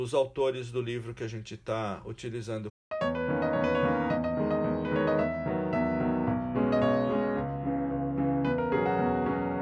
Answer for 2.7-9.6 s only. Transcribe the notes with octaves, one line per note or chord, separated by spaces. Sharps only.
D#5
E2 C#5
B4
D#3 A#3 C#4
D#5
E2 C#5
B4
C#5
D#3 A#3 C#4
E2 D#5
D#5
D#3 G#3
D#5
E2
B4
D#3 G#3 C#5
D#5
E2 E5
D#3 F#3 B3
E2 E5
D#3 F#3 B3
B1
B2 G#3 C#4
D#5
B1 C#5
B2 G#3 C#4
C#2
C#3 E3
C#2
C#3 E3
E2 B4
A#4
B2 F#3 C#4 G#4
F#4
E2
B2 F#3 C#4